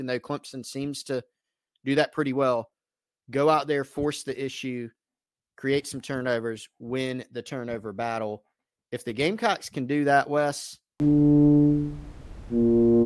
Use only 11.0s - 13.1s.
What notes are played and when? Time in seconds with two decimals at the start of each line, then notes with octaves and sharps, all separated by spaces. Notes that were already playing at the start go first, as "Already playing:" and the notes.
Already playing: D3
12.52 A#2